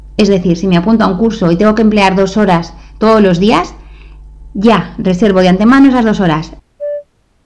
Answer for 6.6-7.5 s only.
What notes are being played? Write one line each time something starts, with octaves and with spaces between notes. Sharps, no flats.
D5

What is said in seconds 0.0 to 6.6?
Es decir, si me apunto a un curso y tengo que emplear dos horas todos los días, ya reservo de antemano esas dos horas.